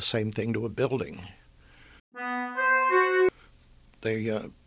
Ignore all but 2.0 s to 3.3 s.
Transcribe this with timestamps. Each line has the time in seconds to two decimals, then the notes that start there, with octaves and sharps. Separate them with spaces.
2.15 B3
2.56 C5
2.90 F#4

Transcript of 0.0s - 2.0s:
same thing to a building?"